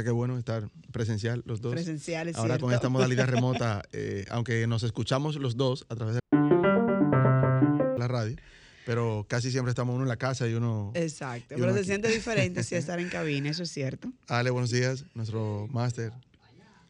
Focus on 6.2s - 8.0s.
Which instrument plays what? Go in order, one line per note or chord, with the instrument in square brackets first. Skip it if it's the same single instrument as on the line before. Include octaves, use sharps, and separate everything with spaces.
[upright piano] D3
F3
G3
A#3
G3
D3
C3
C3
C3
D3
C4